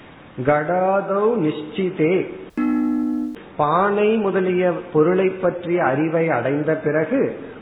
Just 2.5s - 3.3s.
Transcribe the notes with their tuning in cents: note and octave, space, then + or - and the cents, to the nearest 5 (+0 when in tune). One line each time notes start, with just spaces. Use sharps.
B3 +0 D#4 -45